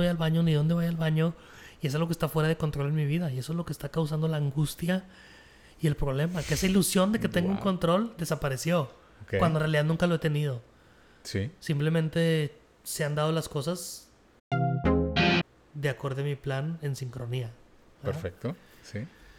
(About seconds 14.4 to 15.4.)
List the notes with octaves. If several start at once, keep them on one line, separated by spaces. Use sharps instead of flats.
C3 E3 F5
D#2 E3 G#3 C4
E2 F3 G3 F5